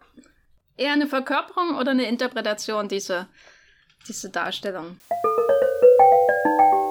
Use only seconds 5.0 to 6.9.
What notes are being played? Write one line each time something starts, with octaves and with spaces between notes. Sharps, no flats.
F5
A4
A#4
C#5
C5
B4
G5
F5
D5
D#4
G5
G4